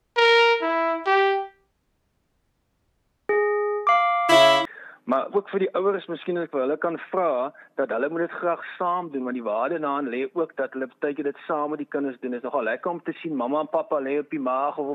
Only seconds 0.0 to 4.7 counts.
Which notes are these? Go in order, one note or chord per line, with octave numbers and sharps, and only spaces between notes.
A#4
E4
G4
G#4
F5 D6
C#3 E4